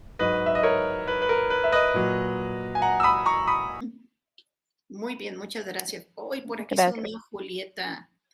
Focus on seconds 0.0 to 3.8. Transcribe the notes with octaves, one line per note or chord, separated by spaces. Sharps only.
G#2 F#3 B4 D#5
E5
D#5
A#4 C#5
B4
B4
A#4
B4
E5
B4 D#5
A#2 F#3
G#5
F#5 A#5
E6
B5 D#6
A#5 C#6
B5 D#6